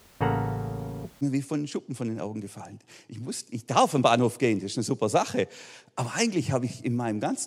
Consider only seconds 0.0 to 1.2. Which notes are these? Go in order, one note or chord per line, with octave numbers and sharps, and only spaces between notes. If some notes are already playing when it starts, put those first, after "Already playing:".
A1 C#3 A#3 A4 F#5 A#5